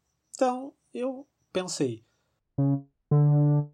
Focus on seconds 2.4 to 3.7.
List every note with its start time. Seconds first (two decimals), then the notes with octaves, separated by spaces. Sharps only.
2.58 C#3
3.11 D3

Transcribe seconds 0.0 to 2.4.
Então, eu pensei,